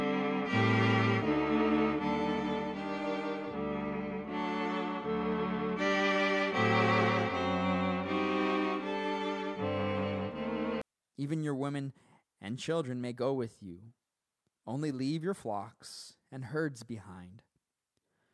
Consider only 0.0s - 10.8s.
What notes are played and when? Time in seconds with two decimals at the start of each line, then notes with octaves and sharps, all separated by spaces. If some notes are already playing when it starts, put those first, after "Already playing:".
Already playing: D3 G3 C4
0.47 A2 G3 C4 G4 A#4
1.23 D2 D3 A3 D#4
1.98 D#2 D3 G3 D4 A4
2.75 D#3 G3 D4 G4
3.50 D2 D3 G3
4.26 F#3 A3 D4 A4
5.02 D2 D3 F#3 A3
5.78 G3 D4 G4 D5
6.53 A2 F#3 A3 C4 G4
7.29 F#2 F#3 C4
8.05 G3 C4 D#4 F#4
8.81 G3 D4 A4
9.56 G2 D3 G3 C4
10.32 D#2 D#3 A3 C4